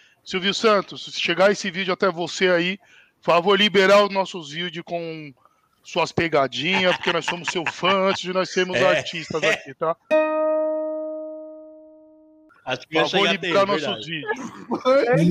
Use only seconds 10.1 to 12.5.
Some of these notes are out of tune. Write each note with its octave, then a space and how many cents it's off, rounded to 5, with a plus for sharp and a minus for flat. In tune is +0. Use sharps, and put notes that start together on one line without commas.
D#4 +0 D#5 +0